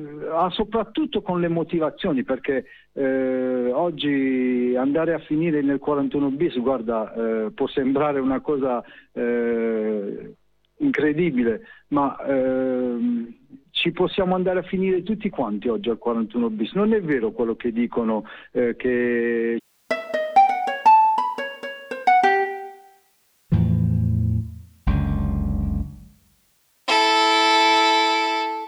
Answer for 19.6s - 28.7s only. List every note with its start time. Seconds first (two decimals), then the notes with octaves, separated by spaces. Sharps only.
19.91 E5
20.14 D#5
20.36 G5
20.49 F#5
20.67 C#5
20.86 A5
21.18 B5
21.38 C#5
21.63 C#5
21.91 C5
22.07 F#5
22.23 G4
23.52 E2 A2 E3 F3
24.86 F#1 C#2 F#2 D3
26.88 E4 A4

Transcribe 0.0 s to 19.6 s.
ah, soprattutto con le motivazioni, perché eh, oggi andare a finire nel 41 bis, guarda, eh, può sembrare una cosa eh, incredibile, ma ehm, ci possiamo andare a finire tutti quanti oggi al 41 bis. Non è vero quello che dicono eh, che